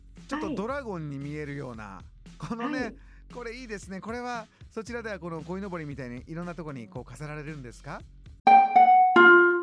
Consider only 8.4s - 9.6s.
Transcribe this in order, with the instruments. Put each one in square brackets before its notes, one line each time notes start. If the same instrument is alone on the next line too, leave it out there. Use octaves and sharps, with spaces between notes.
[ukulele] G5
F#5
F4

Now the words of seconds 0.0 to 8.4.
ちょっとドラゴンに見えるような、はい、このね、はい、これいいですね。これはそちらではこの鯉のぼりみたいにいろんなところにこう飾られるんですか？